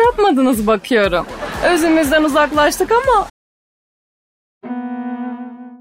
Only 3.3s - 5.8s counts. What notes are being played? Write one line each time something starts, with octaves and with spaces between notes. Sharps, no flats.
A#3 B3